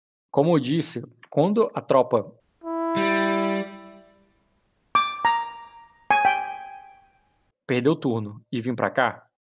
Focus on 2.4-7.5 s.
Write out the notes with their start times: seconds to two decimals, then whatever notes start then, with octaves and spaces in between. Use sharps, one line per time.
2.64 E4
2.96 G3
4.95 D6
5.25 A#5
6.11 G#5
6.25 G5